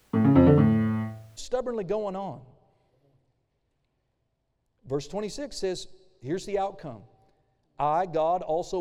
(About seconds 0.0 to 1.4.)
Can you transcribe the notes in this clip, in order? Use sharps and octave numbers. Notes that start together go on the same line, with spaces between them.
A2
C#3
F2
D3
A2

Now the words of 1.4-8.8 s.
stubbornly going on. Verse 26 says, here's the outcome I, God, also